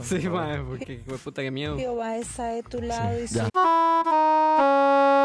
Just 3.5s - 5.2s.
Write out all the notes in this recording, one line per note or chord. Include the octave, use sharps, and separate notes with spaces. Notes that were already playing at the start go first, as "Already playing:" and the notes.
F#4
E4
E4
D#4
C#4